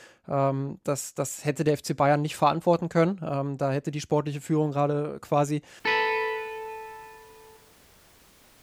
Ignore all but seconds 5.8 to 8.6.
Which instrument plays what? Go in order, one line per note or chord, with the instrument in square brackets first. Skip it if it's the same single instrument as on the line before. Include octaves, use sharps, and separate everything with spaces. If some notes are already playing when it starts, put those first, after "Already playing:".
[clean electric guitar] A4 B4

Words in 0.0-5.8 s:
Ähm, das, das hätte der FC Bayern nicht verantworten können. Ähm, da hätte die sportliche Führung gerade quasi